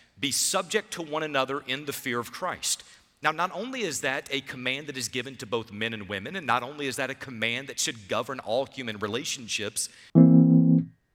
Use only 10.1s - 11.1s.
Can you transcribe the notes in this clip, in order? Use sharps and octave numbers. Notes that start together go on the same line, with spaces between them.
E3 A#3 C4